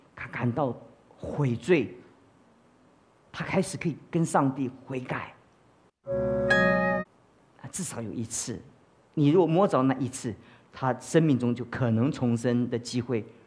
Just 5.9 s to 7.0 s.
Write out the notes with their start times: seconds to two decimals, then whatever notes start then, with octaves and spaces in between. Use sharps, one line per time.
6.07 C#2 B2 C#5
6.50 F#3 D#5 G#5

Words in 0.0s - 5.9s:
他感到。悔罪，他开始可以跟上帝悔改，